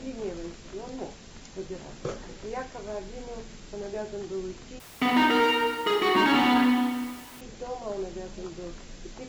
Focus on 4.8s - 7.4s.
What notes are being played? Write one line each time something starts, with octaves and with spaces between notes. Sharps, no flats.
B3
D#4
A#4
G#4
F#4
D#4
C#4
B3